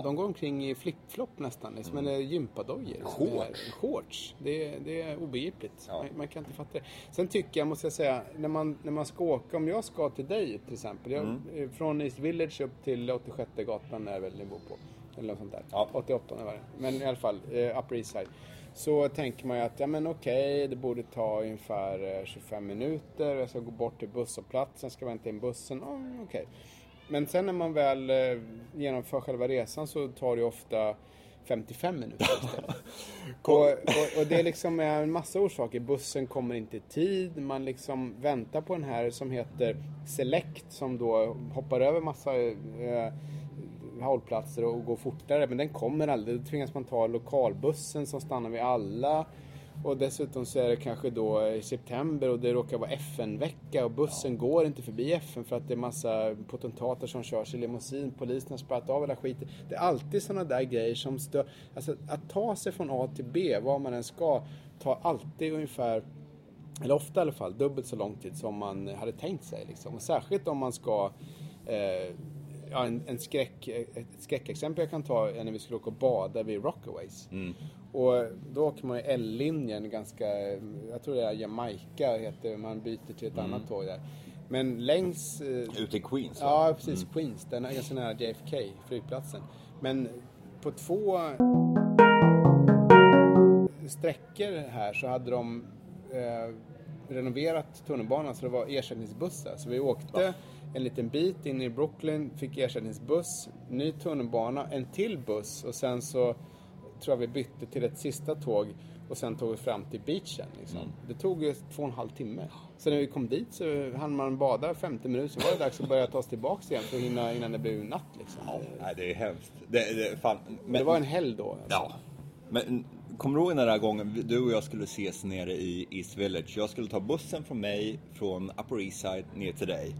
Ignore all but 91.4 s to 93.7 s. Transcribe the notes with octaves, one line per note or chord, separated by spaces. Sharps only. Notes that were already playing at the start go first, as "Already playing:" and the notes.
Already playing: B3
E3
G#3
G#3 A#4
E3
C#3
G#3
F#3 A#4
C#4
F#3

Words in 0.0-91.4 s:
De, går omkring i flip-flop nästan, liksom, eller gympadojor. som är- Shorts. Shorts. Det, är- det är obegripligt. Ja. Man, man kan inte fatta det. Sen tycker jag, måste jag säga, när man, när man ska åka, om jag ska till dig till exempel, jag, Mm. eh, från East Village upp till 86 gatan är väl ni bor på. Eller något sånt där. Ja. 88 var det. Men i alla fall, eh, Upper East Side. Så tänker man ju att, ja men okej, det borde ta ungefär eh, 25 minuter. Jag ska gå bort till busshållplatsen, ska vänta in bussen. Ja, okej. Men sen när man väl eh, genomför själva resan så tar det ofta 55 minuter istället. och, och, och det är liksom är en massa orsaker. Bussen kommer inte i tid. Man liksom väntar på den här som heter Select som då hoppar över massa eh, hållplatser och går fortare. Men den kommer aldrig. Då tvingas man ta lokalbussen som stannar vid alla. Och dessutom så är det kanske då i september och det råkar vara FN-vecka och bussen går inte förbi FN för att det är massa potentater som körs i limousin. Polisen har spärrat av hela skiten. Det är alltid sådana där grejer som stör. Alltså att ta sig från A till B, var man än ska, tar alltid ungefär eller ofta i alla fall, dubbelt så lång tid som man hade tänkt sig. Liksom. Och särskilt om man ska eh, Ja, en, en skräck, ett skräckexempel jag kan ta är när vi skulle åka och bada vid Rockaways. Och då åker man ju L-linjen ganska, jag tror det är Jamaica heter man byter till ett annat tåg där. Men längs... Eh, Ute i Queens va? Ja, precis. Queens. Den är ganska nära JFK, flygplatsen. Men på två